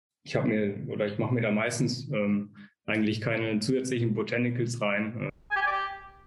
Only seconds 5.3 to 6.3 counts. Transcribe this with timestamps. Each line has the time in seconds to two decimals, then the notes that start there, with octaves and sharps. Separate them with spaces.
5.51 G#5
5.56 G4
5.61 G#5
5.66 D5
5.71 G4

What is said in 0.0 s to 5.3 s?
Ich habe mir, oder ich mache mir da meistens ähm, eigentlich keine zusätzlichen Botanicals rein.